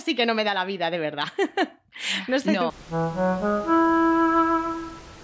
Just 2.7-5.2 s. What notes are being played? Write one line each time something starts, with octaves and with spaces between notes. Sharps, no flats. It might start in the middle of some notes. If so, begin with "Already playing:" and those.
E3
F#3
G#3
E4